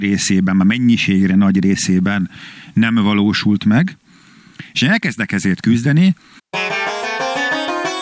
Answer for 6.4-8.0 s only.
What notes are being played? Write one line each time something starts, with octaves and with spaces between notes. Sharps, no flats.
F#3 G#3
G3 A3
G#3 A#3
A3 B3
A#3 C4
B3 C#4
C#4 D#4
D#4 F4
E4 F#4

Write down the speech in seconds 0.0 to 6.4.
részében, a mennyiségre nagy részében nem valósult meg, és elkezdek ezért küzdeni,